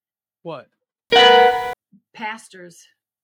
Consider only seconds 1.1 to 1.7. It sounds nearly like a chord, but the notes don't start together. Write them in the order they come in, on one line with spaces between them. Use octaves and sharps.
A#4 F#5 B4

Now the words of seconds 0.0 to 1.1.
What?